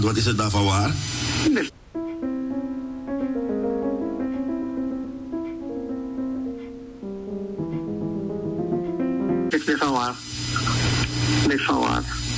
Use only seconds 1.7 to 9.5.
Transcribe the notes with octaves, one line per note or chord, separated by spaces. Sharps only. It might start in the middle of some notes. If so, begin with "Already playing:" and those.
E4
C4
C#4
C#4
C4
A#3
G#3
A#3
C#4
E4
C4
C#4
E4
E4
C4
C4
C4
E4
C#4
A#3
C4
C4
C4
C4
A#3
G3
G#3
G3
E3
E3
G#2
E3
G3
G#3
E3
F3
F3
E4
C4
G3
F3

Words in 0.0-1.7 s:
wat is het daarvan waar? Niks,